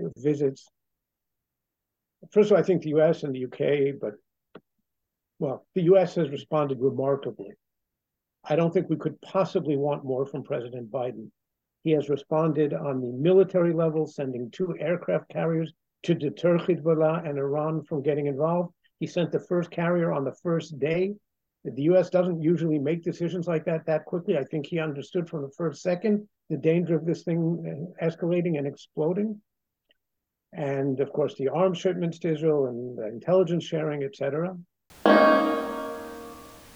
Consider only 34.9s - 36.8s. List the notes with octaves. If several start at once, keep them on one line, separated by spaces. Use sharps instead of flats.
A#3 C#4 D#4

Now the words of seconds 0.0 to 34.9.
visits. First of all, I think the U.S. and the U.K., but well, the U.S. has responded remarkably. I don't think we could possibly want more from President Biden. He has responded on the military level, sending two aircraft carriers to deter Hezbollah and Iran from getting involved. He sent the first carrier on the first day. The U.S. doesn't usually make decisions like that that quickly. I think he understood from the first second the danger of this thing escalating and exploding. And of course, the arms shipments to Israel and the intelligence sharing, etc.